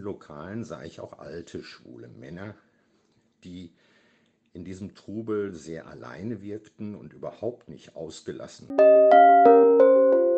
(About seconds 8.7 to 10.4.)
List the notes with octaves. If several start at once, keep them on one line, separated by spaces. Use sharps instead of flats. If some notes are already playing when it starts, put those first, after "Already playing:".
Already playing: C#4
G4 D#5
G4
C#4 F5
G4
C#4 A#4
C#4
C#4 C5
G4
F4 C5